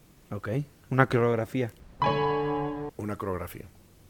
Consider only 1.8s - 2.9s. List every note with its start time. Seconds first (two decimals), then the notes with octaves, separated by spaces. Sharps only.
2.02 D3 C#5 G#5 B5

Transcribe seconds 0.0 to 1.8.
Ok. Una coreografía.